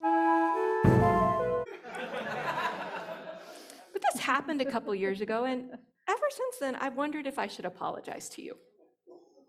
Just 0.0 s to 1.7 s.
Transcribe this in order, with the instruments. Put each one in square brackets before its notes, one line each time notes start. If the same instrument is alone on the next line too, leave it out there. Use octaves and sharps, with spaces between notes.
[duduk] E4 [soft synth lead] G#5 [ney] B5
[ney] F#4 [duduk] A4
[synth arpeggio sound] A#1 G#2 B2 [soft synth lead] F#3 [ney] E4
[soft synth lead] F5 [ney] C6
[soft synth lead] E5
B4